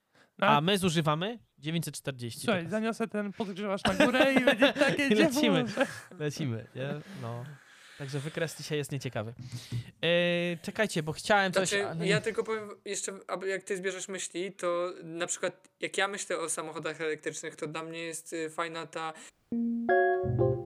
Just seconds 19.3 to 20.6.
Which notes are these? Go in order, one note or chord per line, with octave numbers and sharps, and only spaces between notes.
A#3
F#4 C#5 F5 G#6
D2 G#2 B2
F4 G4 C5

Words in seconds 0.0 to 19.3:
No, A my zużywamy 940. Słuchaj, teraz. zaniosę ten podgrzewasz na górę i będzie takie I lecimy. Lecimy, nie? No. Także wykres dzisiaj jest nieciekawy. E, czekajcie, bo chciałem coś... Znaczy, ale ja tylko powiem jeszcze, aby jak ty zbierzesz myśli, to na przykład jak ja myślę o samochodach elektrycznych, to dla mnie jest y, fajna ta,